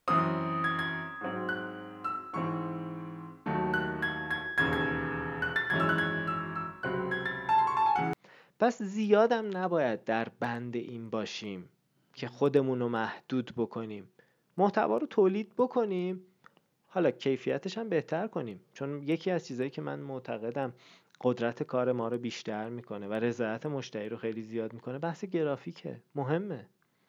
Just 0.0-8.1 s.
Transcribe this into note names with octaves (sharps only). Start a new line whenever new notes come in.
F#2 E3 C4 D#6
G#6
G#6
G#2 F#3 C4
F#6
E6
G#2 E3 C4 C#6
D#2 D#3 F#3 A3
F#6
G#6
G#6
E1 D#2 C#3 G#6
G#6
F#6
A6
G#1 F#2 E3 G#3 C#4 G#6
E6
F#6
G#6
E6
E6
C#2 C3 F#3 C4 F#6
G#6
A6
A5
C6
C#6
A5
G#5
C#3 E3 F#5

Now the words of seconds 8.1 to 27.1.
پس زیادم نباید در بند این باشیم که خودمون رو محدود بکنیم. محتوا رو تولید بکنیم. حالا کیفیتش هم بهتر کنیم. چون یکی از چیزهایی که من معتقدم قدرت کار ما رو بیشتر می‌کنه و رضایت مشتری رو خیلی زیاد می‌کنه بحث گرافیکه. مهمه.